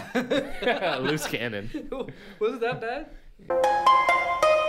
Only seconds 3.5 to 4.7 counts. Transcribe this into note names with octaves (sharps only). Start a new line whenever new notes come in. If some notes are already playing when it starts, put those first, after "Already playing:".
Already playing: F3 C4
G#5
C6
F5
D#5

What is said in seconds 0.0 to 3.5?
loose cannon. was it that bad?